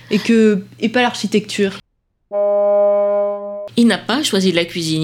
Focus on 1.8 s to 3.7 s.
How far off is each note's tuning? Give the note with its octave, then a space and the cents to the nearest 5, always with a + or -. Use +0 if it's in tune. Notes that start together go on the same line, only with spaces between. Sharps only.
G#3 -35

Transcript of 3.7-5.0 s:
Il n'a pas choisi la cuisine.